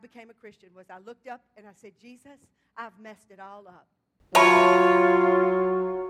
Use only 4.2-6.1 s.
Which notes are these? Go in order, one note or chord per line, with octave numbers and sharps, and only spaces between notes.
F#3 F4 C#5 E5 A5 B5